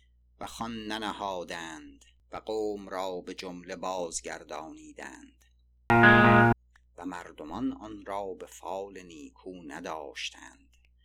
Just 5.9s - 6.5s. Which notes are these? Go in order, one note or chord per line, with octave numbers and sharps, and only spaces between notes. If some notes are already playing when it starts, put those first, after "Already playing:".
Already playing: A#2
G#3
A#2